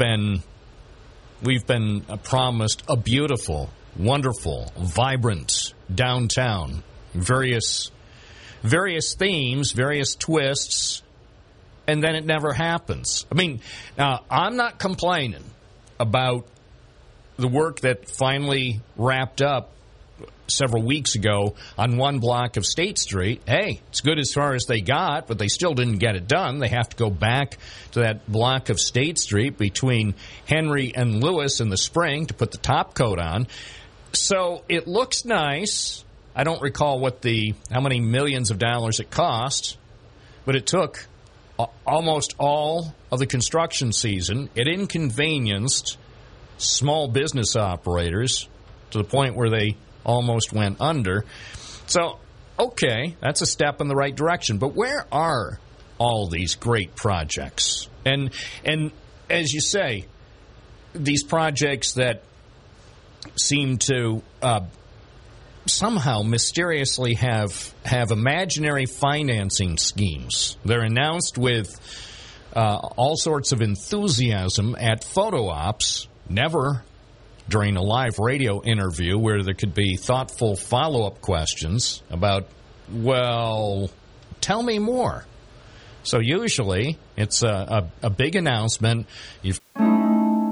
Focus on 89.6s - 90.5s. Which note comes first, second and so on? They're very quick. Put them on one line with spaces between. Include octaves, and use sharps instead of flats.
C#4 A3 D#4 E4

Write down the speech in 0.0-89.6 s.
been we've been promised a beautiful, wonderful, vibrant downtown, various various themes, various twists, and then it never happens. I mean, uh, I'm not complaining about the work that finally wrapped up several weeks ago on one block of State Street. Hey, it's good as far as they got, but they still didn't get it done. They have to go back to that block of State Street between Henry and Lewis in the spring to put the top coat on. So it looks nice. I don't recall what the how many millions of dollars it cost, but it took almost all of the construction season. It inconvenienced small business operators to the point where they almost went under. So, okay, that's a step in the right direction. But where are all these great projects? And and as you say, these projects that seem to uh, somehow mysteriously have have imaginary financing schemes. They're announced with uh, all sorts of enthusiasm at photo ops, never during a live radio interview where there could be thoughtful follow up questions about, well, tell me more. So usually it's a, a, a, big announcement. You've